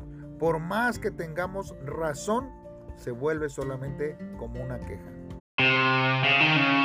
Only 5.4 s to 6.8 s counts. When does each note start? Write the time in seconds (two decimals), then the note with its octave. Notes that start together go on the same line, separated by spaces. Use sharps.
5.59 C3
6.24 C#3
6.40 D#3
6.56 C#3